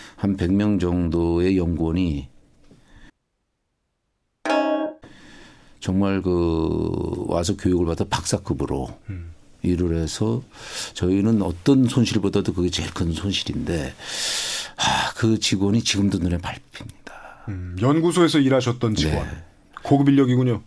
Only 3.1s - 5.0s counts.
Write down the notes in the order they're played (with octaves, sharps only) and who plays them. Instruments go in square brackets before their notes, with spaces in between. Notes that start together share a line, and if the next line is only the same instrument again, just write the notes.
[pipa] C3 C#4 [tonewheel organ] D#4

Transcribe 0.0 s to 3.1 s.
한 100명 정도의 연구원이